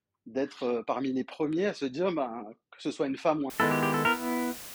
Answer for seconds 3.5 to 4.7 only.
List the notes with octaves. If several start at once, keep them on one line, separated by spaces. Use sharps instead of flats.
D#3 G#3 B3 E4 A4
G4
G4
A4
B3 E4 A#4